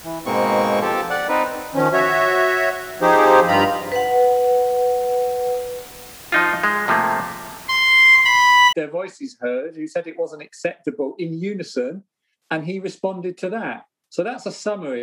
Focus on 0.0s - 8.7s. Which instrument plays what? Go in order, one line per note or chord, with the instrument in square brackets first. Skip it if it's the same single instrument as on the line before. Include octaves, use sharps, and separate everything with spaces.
[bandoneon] E3
G#2 B2 G#3 A#3 C4 C#6
F3 G4 A4
D5 F#5
C4 D#4 B4
[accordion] D#3 F3 C#4
F#4 C#5 E5
F3 C4 D#4 G4 G#4 C5
G2 F4 A#5 B5
[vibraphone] B4 F#5
[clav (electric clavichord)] F3 D#4 F4
G#3
C3 F3 A3 A#3
[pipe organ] C6
B5